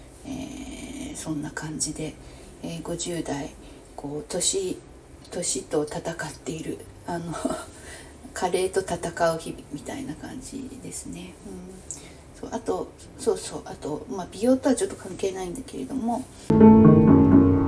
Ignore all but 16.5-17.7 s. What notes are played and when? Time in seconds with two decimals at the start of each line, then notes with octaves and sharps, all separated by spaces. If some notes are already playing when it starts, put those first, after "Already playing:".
Already playing: D#3 A3
16.60 A3
16.84 D#3
17.08 F#2
17.31 F#2